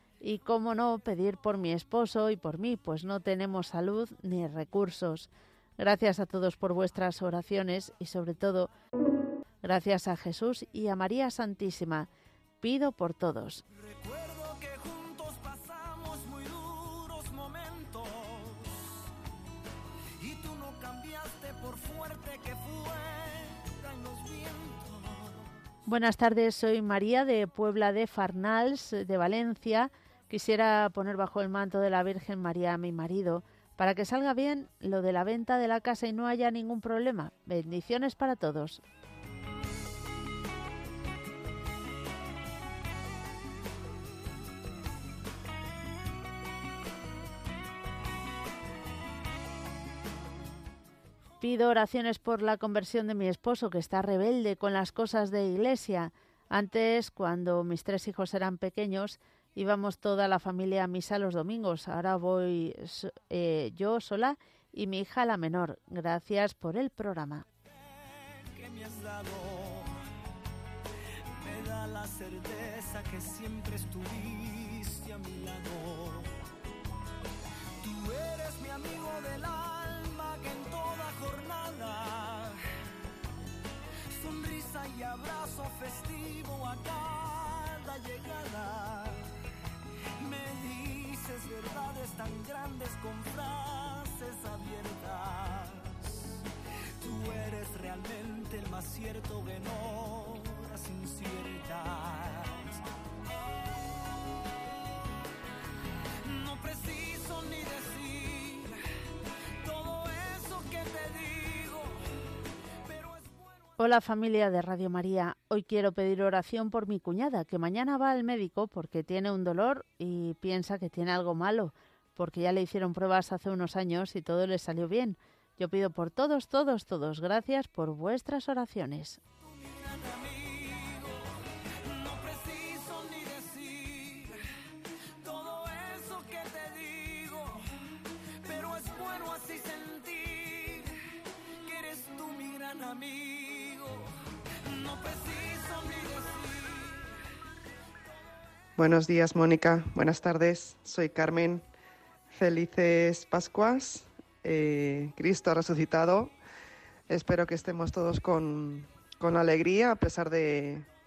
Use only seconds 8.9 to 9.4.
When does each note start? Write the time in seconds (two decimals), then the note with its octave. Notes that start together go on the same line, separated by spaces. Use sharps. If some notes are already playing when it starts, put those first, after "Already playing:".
8.93 B3
8.99 D4
9.05 C#4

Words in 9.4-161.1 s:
gracias a Jesús y a María Santísima pido por todos. Recuerdo que juntos pasamos muy duros momentos y tú no cambiaste por fuerte que fueran los vientos. Buenas tardes, soy María de Puebla de Farnals, de Valencia. Quisiera poner bajo el manto de la Virgen María a mi marido para que salga bien lo de la venta de la casa y no haya ningún problema. Bendiciones para todos. Pido oraciones por la conversión de mi esposo, que está rebelde con las cosas de iglesia. Antes, cuando mis tres hijos eran pequeños, íbamos toda la familia a misa los domingos. Ahora voy eh, yo sola y mi hija la menor. Gracias por el programa. me da la certeza que siempre estuviste a mi lado. Que en toda jornada, sonrisa y abrazo festivo a cada llegada. Me dices verdades tan grandes con frases abiertas. Tú eres realmente el más cierto en horas inciertas. No preciso ni decir Hola familia de Radio María, hoy quiero pedir oración por mi cuñada que mañana va al médico porque tiene un dolor y piensa que tiene algo malo, porque ya le hicieron pruebas hace unos años y todo le salió bien. Yo pido por todos, todos, todos, gracias por vuestras oraciones. Buenos días, Mónica. Buenas tardes. Soy Carmen. Felices Pascuas. Eh, Cristo ha resucitado. Espero que estemos todos con, con alegría a pesar de,